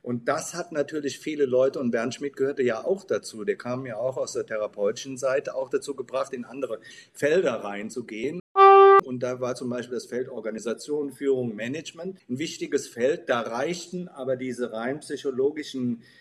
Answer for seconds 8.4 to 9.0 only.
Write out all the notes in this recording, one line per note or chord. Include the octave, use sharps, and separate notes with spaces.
G4